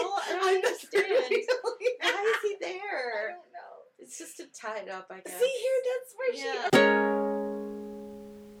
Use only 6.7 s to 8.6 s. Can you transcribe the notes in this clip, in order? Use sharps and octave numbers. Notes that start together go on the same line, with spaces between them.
G#3 C#4 A#4 C#5